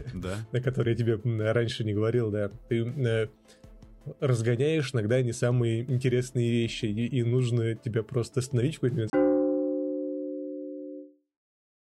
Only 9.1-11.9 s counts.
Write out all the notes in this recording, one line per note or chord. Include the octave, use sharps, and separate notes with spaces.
D4 F#4 C5